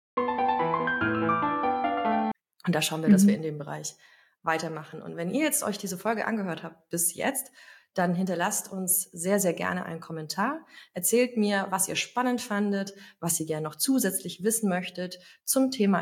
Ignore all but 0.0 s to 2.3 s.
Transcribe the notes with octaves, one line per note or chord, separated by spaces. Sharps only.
B3 C6
A5
B3 G5
A5
E3 B5
C6
B3
G6
A2 F6
E6
E3
D6
D4 A5
B3 G5
D4 F5
F5
A3
G5